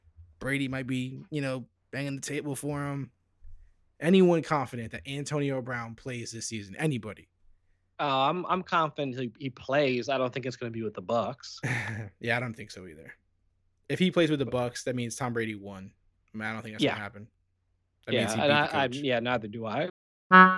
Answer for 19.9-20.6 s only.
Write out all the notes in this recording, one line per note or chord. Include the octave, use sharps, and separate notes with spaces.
F#3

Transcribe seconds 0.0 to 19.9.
Brady might be, you know, banging the table for him. Anyone confident that Antonio Brown plays this season? Anybody? Uh, I'm I'm confident he, he plays. I don't think it's going to be with the Bucks. yeah, I don't think so either. If he plays with the Bucks, that means Tom Brady won. I, mean, I don't think that's Yeah. gonna happen. That yeah, means he and I, the I, yeah, neither do I.